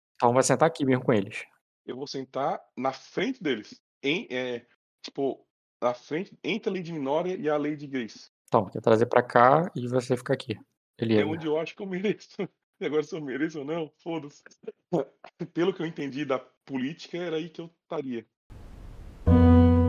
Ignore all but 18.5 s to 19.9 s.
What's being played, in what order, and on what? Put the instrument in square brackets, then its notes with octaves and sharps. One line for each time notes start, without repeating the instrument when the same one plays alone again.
[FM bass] F2 [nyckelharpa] B3